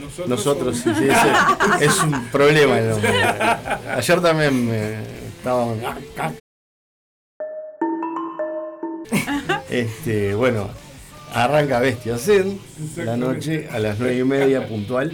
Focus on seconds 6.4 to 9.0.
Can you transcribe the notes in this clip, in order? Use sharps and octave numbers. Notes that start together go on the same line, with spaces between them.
D#5
E4
B5
C6
D#5
E4